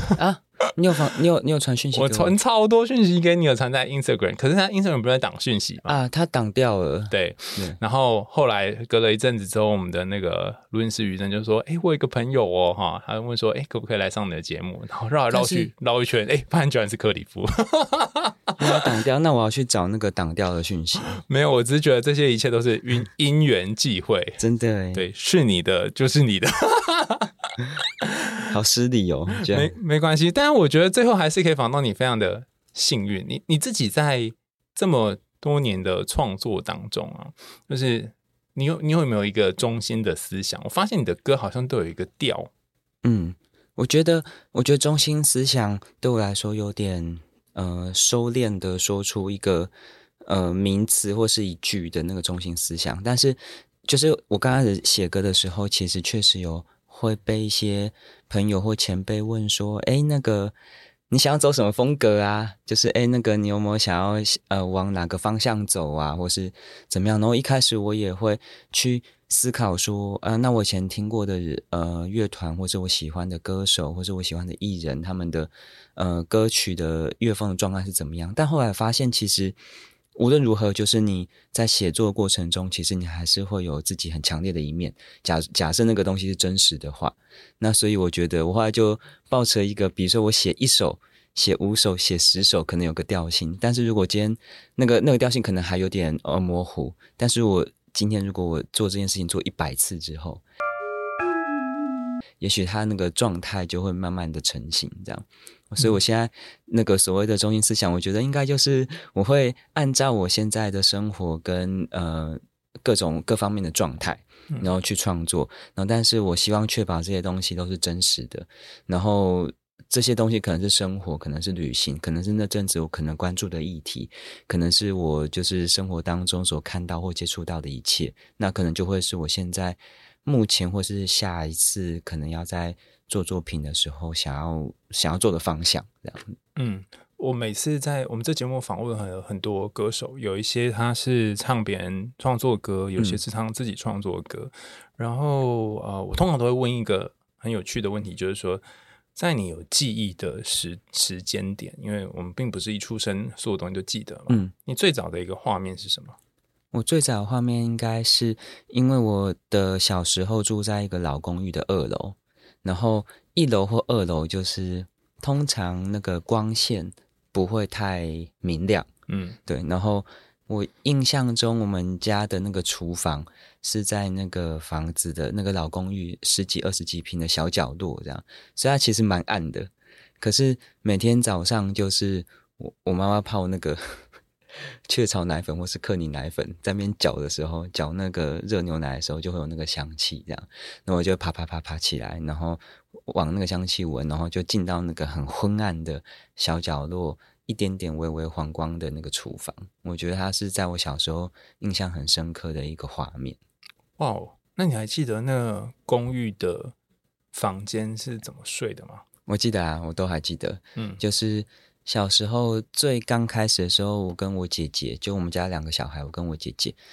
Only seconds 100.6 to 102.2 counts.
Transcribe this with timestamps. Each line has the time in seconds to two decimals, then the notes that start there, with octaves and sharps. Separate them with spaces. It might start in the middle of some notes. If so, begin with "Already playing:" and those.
Already playing: D5 F5
100.80 G#4
101.19 F4 E5 G#5
101.32 E4
101.46 D4
101.58 C4
101.74 D4
101.86 C4
101.98 B3